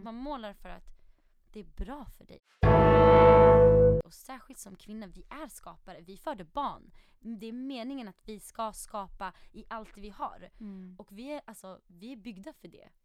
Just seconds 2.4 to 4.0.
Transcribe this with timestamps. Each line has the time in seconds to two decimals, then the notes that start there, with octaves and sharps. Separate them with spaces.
2.63 G#1 F#2 E3 A3 B4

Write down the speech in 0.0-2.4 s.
Man målar för att det är bra för dig.